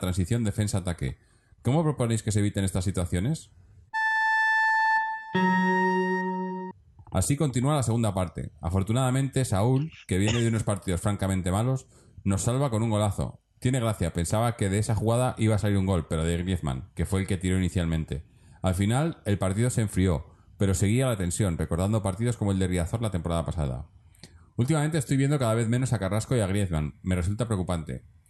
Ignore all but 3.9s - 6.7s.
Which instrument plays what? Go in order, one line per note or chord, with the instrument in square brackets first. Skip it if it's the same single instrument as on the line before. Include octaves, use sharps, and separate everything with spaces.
[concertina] A5
[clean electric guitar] F#3 [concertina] A#5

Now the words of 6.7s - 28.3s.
Así continúa la segunda parte. Afortunadamente, Saúl, que viene de unos partidos francamente malos, nos salva con un golazo. Tiene gracia, pensaba que de esa jugada iba a salir un gol, pero de Griezmann, que fue el que tiró inicialmente. Al final, el partido se enfrió, pero seguía la tensión, recordando partidos como el de Riazor la temporada pasada. Últimamente estoy viendo cada vez menos a Carrasco y a Griezmann. Me resulta preocupante.